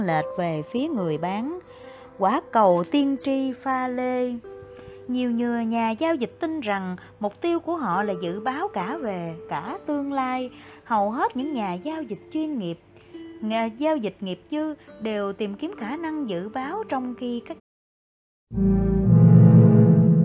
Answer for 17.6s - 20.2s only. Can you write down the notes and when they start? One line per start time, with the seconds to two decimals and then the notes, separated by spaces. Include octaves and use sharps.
18.53 A1 G3
19.06 A#2 C#3 E3 F3 G#3 A3